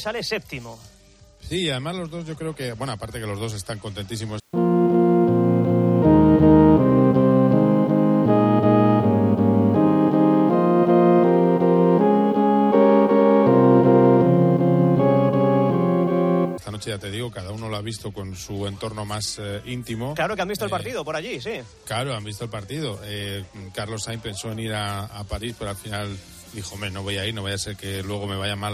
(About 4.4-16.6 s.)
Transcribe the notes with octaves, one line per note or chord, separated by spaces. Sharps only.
F3 A#3 F4
F3 A#3 F4
A#2 F3 C4
A#2 F3 C4
D#2 D#3 G#3 D#4 A#4
D#2 D#3 G#3 D#4 A#4
C3 G3 C4
C3 G3 C4
D#3 G#3 C4
D#3 G#3 C4
A#2 G#3 D#4 G#4 D#5
A#2 G#3 D#4 G#4 D#5
G#2 G3 A#3 C#4
G#2 G3 A#3 C#4
D#3 G3 C4 D#4 G#4
D#3 G3 C4 D#4 G#4
F3 A#3 F4 C5 D#5
F3 A#3 F4 C5 D#5
F3 C4 G4 A#4
F3 C4 G4 A#4
G#3 C#4 G#4
G#3 C#4 G#4
G#3 C#4 G4 A#4 C#5
G#3 C#4 G4 A#4 C#5
C3 G3 C4 F4 A#4
C3 G3 C4 F4 A#4
C#3 F3 C4
C#3 F3 C4
C3 G3 C#4 G#4 C#5
C3 G3 C#4 G#4 C#5
F3 C4 G4 C#5
F3 C4 G4 C#5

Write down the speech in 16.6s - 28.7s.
esta noche, ya te digo, cada uno lo ha visto con su entorno más eh, íntimo. Claro que han visto el eh, partido por allí, sí. Claro, han visto el partido. Eh, Carlos Sainz pensó en ir a, a París, pero al final dijo, hombre, no voy a ir, no vaya a ser que luego me vayan mal